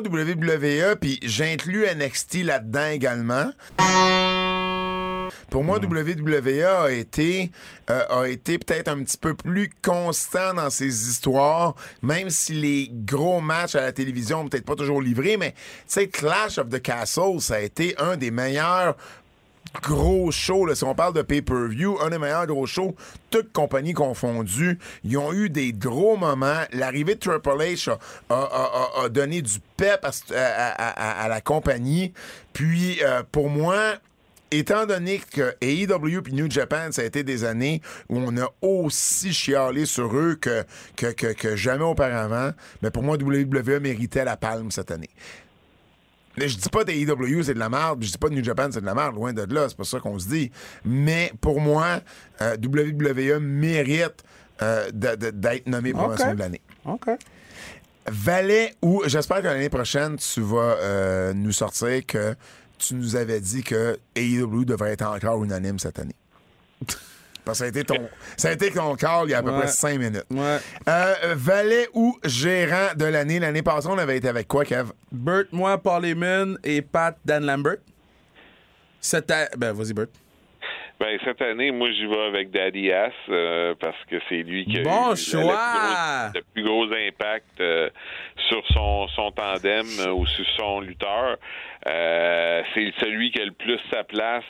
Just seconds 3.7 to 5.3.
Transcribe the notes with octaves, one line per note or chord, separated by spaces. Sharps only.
F#3